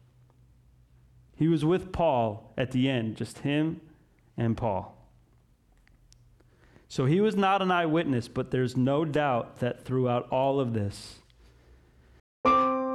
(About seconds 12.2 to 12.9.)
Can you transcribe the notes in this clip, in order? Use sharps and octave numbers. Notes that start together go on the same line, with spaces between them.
C4 D6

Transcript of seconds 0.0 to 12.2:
He was with Paul at the end, just him and Paul. So he was not an eyewitness, but there's no doubt that throughout all of this,